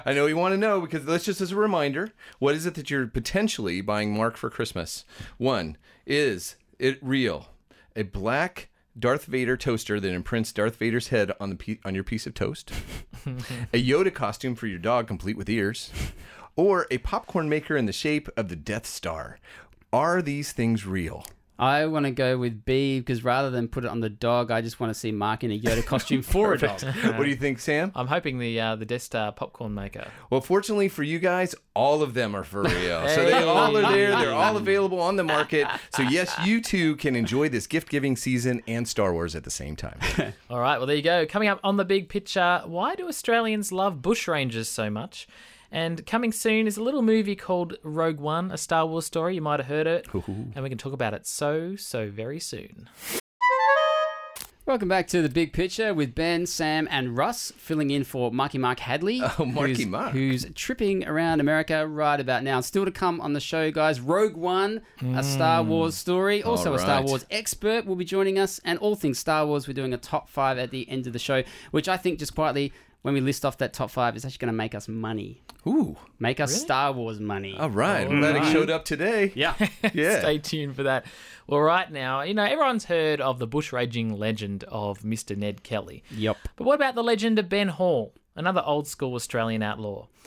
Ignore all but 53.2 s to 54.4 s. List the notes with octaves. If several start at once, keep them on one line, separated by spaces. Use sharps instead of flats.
B5
C5
A5
C#5
D#5